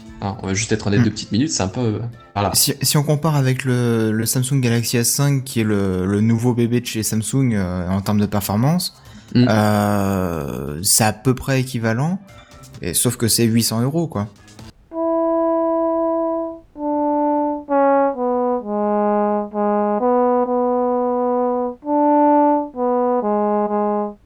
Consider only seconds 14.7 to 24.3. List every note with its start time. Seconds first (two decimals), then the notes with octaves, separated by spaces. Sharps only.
14.94 E4
16.78 D4
17.70 C#4
18.16 B3
18.63 G#3
19.54 G#3
20.00 B3
20.46 B3
21.85 D4
22.76 B3
23.22 G#3
23.68 G#3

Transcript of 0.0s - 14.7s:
Hein, on va juste être honnête Hmm. deux petites minutes, c'est un peu... euh, Voilà. Si, si on compare avec le, le Samsung Galaxy S5, qui est le, le nouveau bébé de chez Samsung euh, en termes de performance, Mm. euh, c'est à peu près équivalent, et sauf que c'est 800 euros, quoi.